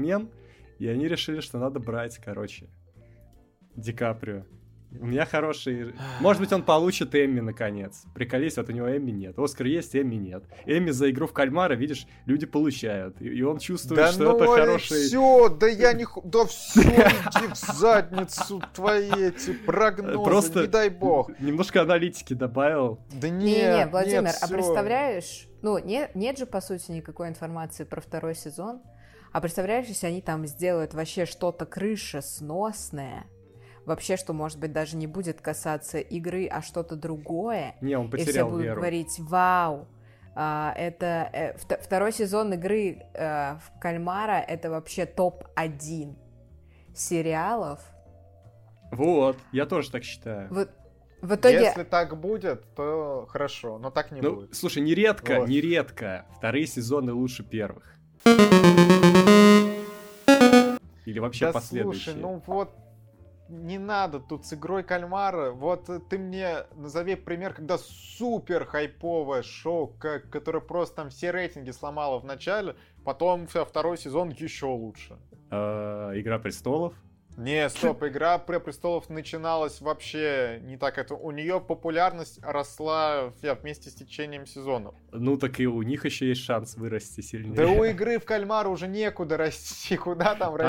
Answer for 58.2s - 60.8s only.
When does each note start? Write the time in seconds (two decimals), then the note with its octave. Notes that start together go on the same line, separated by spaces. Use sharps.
58.26 A#3
58.39 G#3
58.52 F#3
58.64 F3
58.77 F3
58.89 F#3
59.02 F3
59.14 F#3
59.27 G#3
60.28 C#4
60.41 B3
60.53 B3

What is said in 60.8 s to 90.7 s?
Или вообще да последующие. слушай, ну вот не надо тут с игрой кальмара. Вот э, ты мне назови пример, когда супер хайповое шоу, как, которое просто там все рейтинги сломало в начале, потом второй сезон еще лучше. Э, Игра престолов. Не, стоп, игра про престолов начиналась вообще не так. Это у нее популярность росла я, вместе с течением сезонов. Ну так и у них еще есть шанс вырасти сильнее. Да у игры в кальмара уже некуда расти, куда там расти?